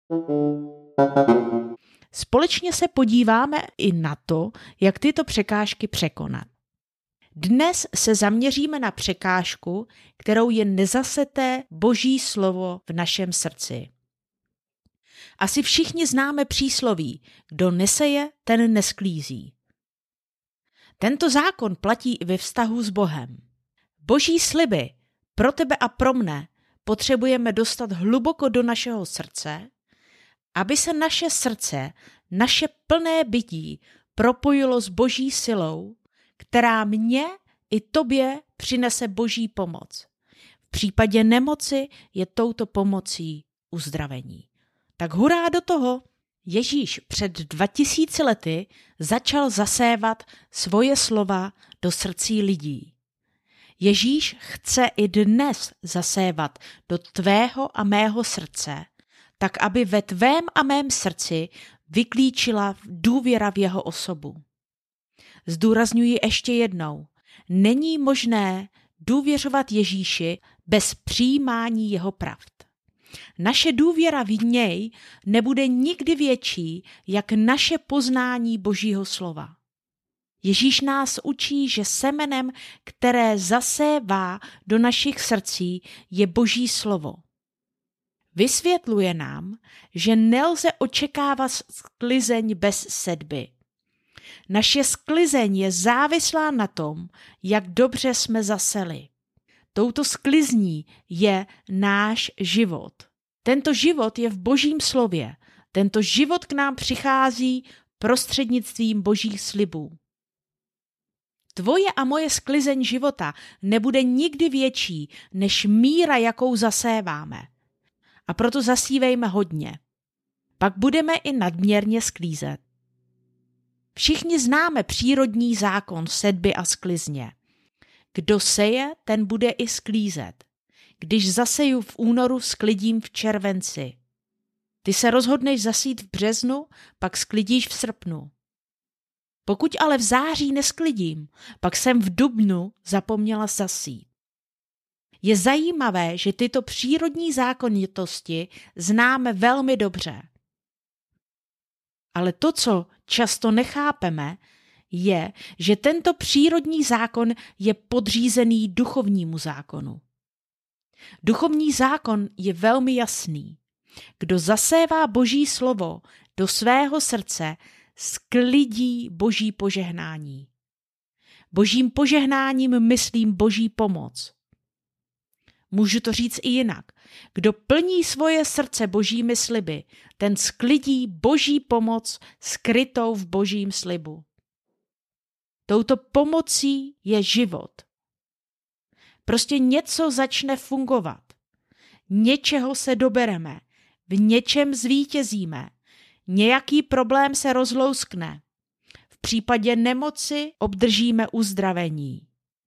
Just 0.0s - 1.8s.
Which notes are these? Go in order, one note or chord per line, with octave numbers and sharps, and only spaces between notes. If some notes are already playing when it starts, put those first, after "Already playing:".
E3
D3
C#3
C#3
A#2
B2
A#2